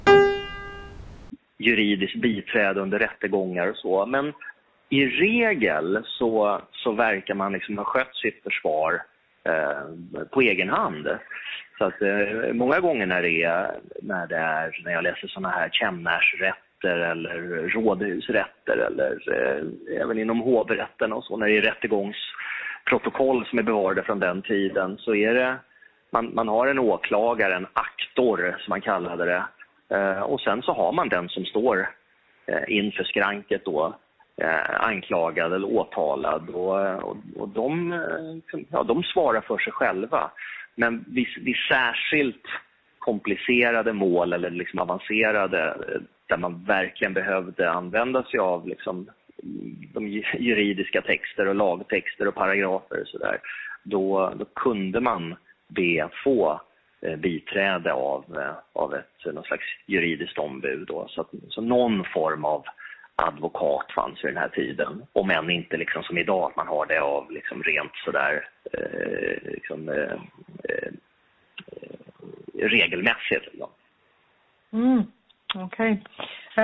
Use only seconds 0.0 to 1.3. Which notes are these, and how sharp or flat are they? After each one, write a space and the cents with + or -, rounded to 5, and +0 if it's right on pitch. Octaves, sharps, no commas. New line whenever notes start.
G4 +35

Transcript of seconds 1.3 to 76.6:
juridiskt biträde under rättegångar och så. Men i regel så, så verkar man liksom ha skött sitt försvar Eh, på egen hand. Så att eh, många gånger när det är, när det är, när jag läser sådana här kämnärsrätter eller rådhusrätter eller eh, även inom hovrätten och så när det är rättegångsprotokoll som är bevarade från den tiden så är det, man, man har en åklagare, en aktor som man kallade det eh, och sen så har man den som står eh, inför skranket då eh, Eh, anklagad eller åtalad och, och, och de, eh, ja, de svarar för sig själva. Men vid, vid särskilt komplicerade mål eller liksom avancerade eh, där man verkligen behövde använda sig av liksom, mm, de juridiska texter och lagtexter och paragrafer och sådär, då, då kunde man be få eh, biträde av, av ett någon slags juridiskt ombud. Då. Så, att, så någon form av advokat fanns vid den här tiden. Om än inte liksom som idag, att man har det av liksom rent sådär eh, liksom, eh, eh, regelmässigt. Liksom. Mm, Okej. Okay.